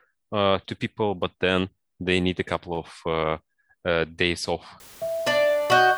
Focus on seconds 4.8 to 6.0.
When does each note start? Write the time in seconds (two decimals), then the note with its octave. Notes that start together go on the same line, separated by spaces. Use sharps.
5.02 E5
5.26 D4 D5
5.70 F#4 D#5 C#6 F#6 G6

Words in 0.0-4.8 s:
uh, to people but then they need a couple of uh, uh, days off